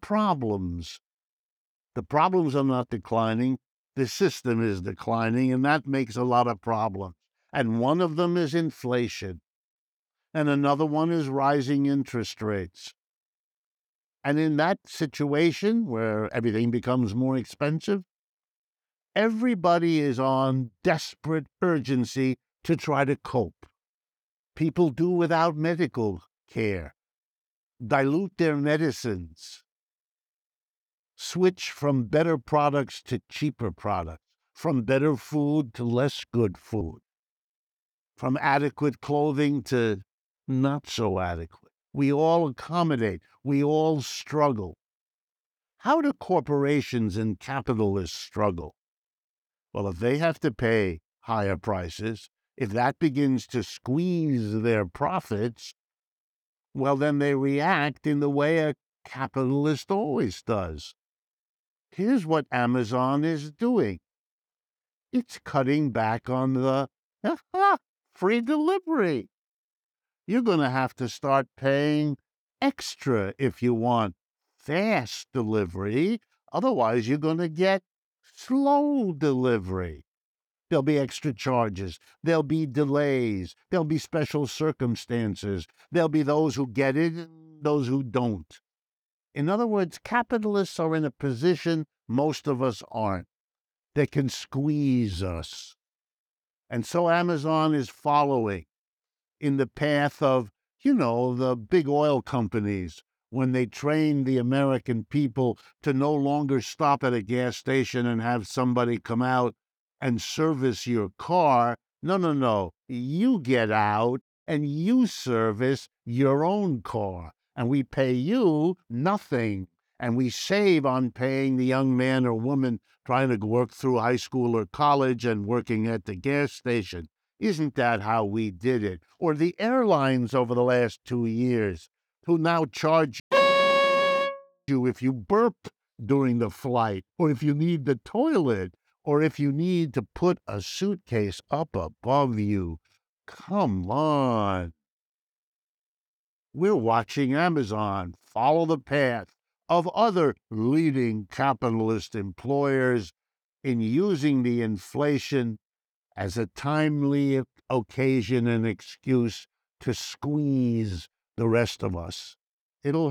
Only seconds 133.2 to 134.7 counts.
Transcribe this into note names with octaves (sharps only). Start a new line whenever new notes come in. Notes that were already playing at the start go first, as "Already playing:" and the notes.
C#5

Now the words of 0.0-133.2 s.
problems. The problems are not declining, the system is declining, and that makes a lot of problems. And one of them is inflation, and another one is rising interest rates. And in that situation where everything becomes more expensive, everybody is on desperate urgency to try to cope. People do without medical care, dilute their medicines, switch from better products to cheaper products, from better food to less good food, from adequate clothing to not so adequate. We all accommodate, we all struggle. How do corporations and capitalists struggle? Well, if they have to pay higher prices, if that begins to squeeze their profits, well, then they react in the way a capitalist always does. Here's what Amazon is doing it's cutting back on the free delivery. You're going to have to start paying extra if you want fast delivery. Otherwise, you're going to get slow delivery. There'll be extra charges. There'll be delays. There'll be special circumstances. There'll be those who get it and those who don't. In other words, capitalists are in a position most of us aren't. They can squeeze us. And so Amazon is following in the path of, you know, the big oil companies when they train the American people to no longer stop at a gas station and have somebody come out and service your car. No, no, no. You get out and you service your own car and we pay you nothing. And we save on paying the young man or woman trying to work through high school or college and working at the gas station. Isn't that how we did it? Or the airlines over the last two years, who now charge